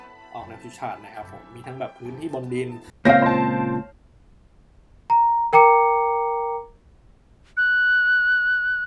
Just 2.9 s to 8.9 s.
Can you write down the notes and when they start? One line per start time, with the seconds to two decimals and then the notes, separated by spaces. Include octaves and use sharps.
3.05 C#2 A#2 C4 C#5 F5 G6 A#6
3.22 C5 A5
5.10 A#5
5.53 A#4 G5 A#5 D6 C#7
7.57 F#6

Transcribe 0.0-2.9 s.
ออกแนวฟิวชั่นนะครับผมมีทั้งแบบพื้นที่บนดิน